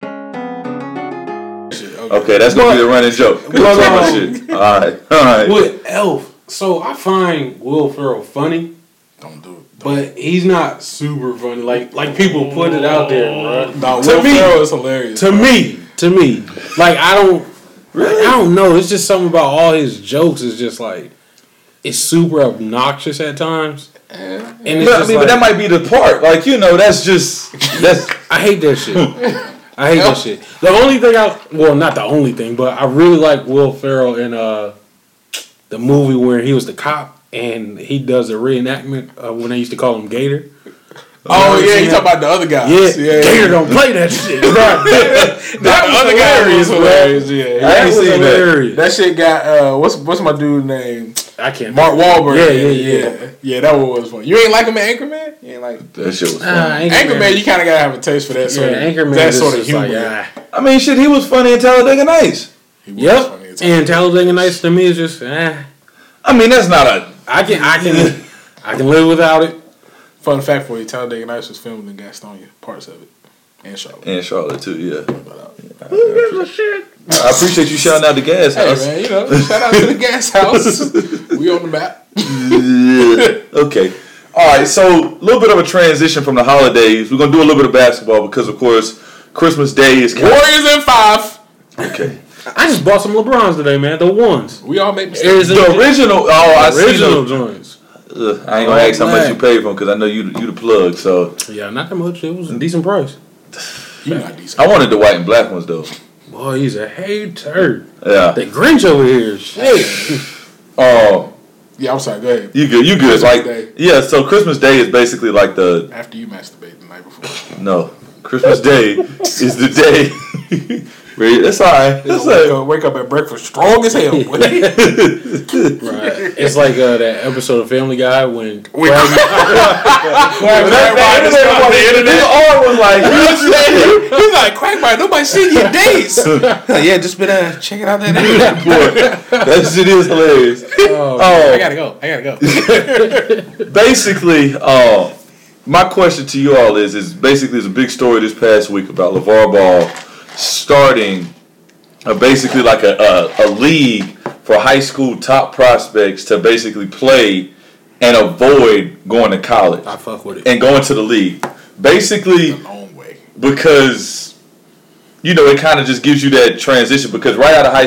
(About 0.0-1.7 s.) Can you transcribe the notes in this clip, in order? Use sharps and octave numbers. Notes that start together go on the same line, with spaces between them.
G#3 C#4
F2 B3
C#3 B3 D4
C#4
F2 D4 F#4
F4 G#4
G#2 F4 G#4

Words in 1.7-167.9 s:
shit, Okay. okay. that's gonna be the running joke. I tore my shit. All right, all right. With Elf, so I find Will Ferrell funny, Don't do it. but he's not super funny. Like like people put it out there, bro. No, To Will me- Ferrell is hilarious. To me, to me, like I don't, like, I don't know. It's just something about all his jokes is just like it's super obnoxious at times, and it's But, I just mean, but that might be the part. Like you know, that's just that's I hate that shit. I hate that shit. The only thing I well, not the only thing, but I really like Will Ferrell in uh the movie where he was the cop and he does a reenactment of when they used to call him Gator. Oh yeah, you talking about the other guys? Yeah, yeah. Gator don't play that shit. Bro. that was other guy was hilarious, hilarious. Yeah, I That ain't was seen that. that shit got uh, what's what's my dude name? I can't. Mark Wahlberg. Yeah, yeah, yeah. yeah. Yeah, that one was fun. You ain't like him in Anchorman? You ain't like That shit was Nah, funny. Anchorman? You kind of gotta have a taste for that sort yeah, of Anchorman. that is sort of humor. Like, ah. I mean, shit, he was funny in Talladega Nights. He was Yep. funny as And Talladega Nights to me is just, eh. I mean, that's not a. I can, I can, I can live without it. Fun fact for you: Talladega Nights was filmed in Gastonia, parts of it, and Charlotte. And Charlotte too, yeah. But, uh, Who gives a shit? I appreciate you shouting out the gas house. hey house. man, you know, shout out to the gas house. we on the map. Yeah. okay. All right. So a little bit of a transition from the holidays. We're gonna do a little bit of basketball because, of course, Christmas Day is coming. Warriors in five. Okay. I just bought some LeBrons today, man. The ones. We all make mistakes. The original. Oh, I see original them. joints. Ugh, I ain't gonna All ask how much you paid for them because I know you you the plug. So Yeah, not that much. It was a decent price. You not decent. I wanted the white and black ones though. Boy, he's a hater. Yeah. The Grinch over here. Shit. Oh, Yeah, I'm sorry. Go ahead. you good? You good? Christmas Like Day. yeah. So Christmas Day is basically like the After you masturbate the night before. no. Christmas Day is the day. Where- That's all right. That's all wake, right. up, wake up at breakfast strong as hell. Right. It's like uh, that episode of Family Guy when When- That's Everybody the just internet on the was- internet. His arm was like, He's like, Quackbite, nobody seen your days. yeah, just been uh, checking out that internet. boy, that shit is hilarious. oh, Oh, I gotta go. I gotta go. basically, uh, my question to you all is: is basically there's a big story this past week about LaVar Ball starting, uh, basically like a, a, a league for high school top prospects to basically play and avoid going to college I fuck with it. and going to the league. Basically, Long way. because you know it kind of just gives you that transition because right out of high